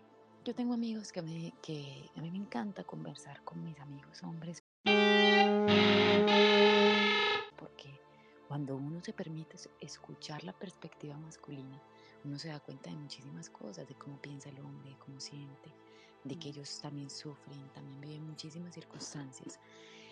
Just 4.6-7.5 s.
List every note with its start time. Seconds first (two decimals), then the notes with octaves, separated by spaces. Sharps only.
4.87 G#3 G4
5.68 G#2 F#3
6.28 G#4 A4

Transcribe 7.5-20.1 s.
porque cuando uno se permite escuchar la perspectiva masculina, uno se da cuenta de muchísimas cosas, de cómo piensa el hombre, de cómo siente, de que mm. ellos también sufren, también viven muchísimas circunstancias.